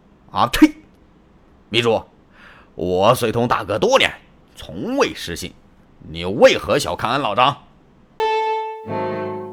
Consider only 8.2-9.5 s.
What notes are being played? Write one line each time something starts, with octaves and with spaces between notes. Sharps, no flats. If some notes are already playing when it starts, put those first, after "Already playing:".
Already playing: A4
G#2 D#3 F#3 A3 C4